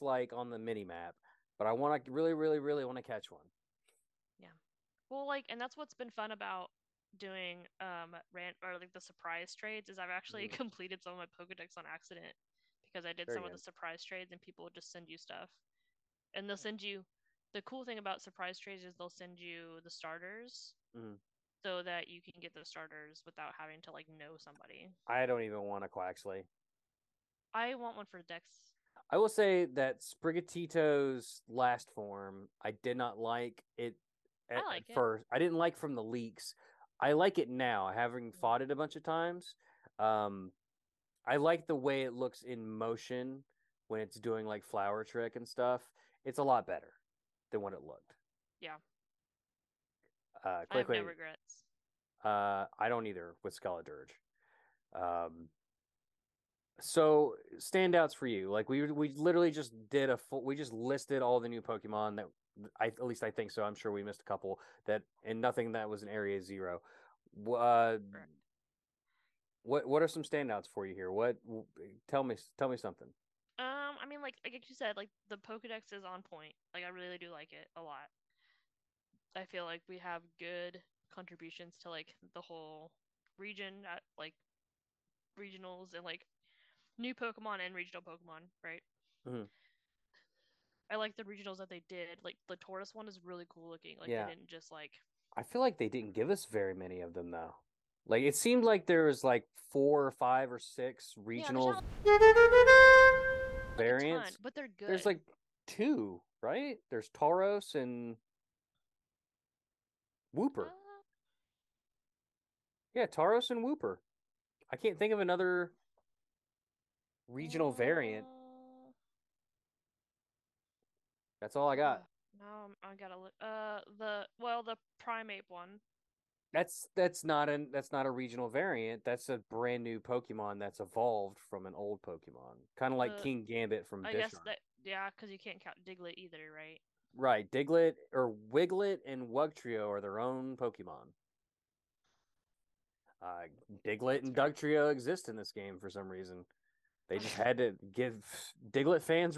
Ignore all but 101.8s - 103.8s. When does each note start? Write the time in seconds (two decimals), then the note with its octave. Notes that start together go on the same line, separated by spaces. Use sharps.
102.05 G#4
102.20 A4
102.35 A#4
102.51 B4
102.66 C5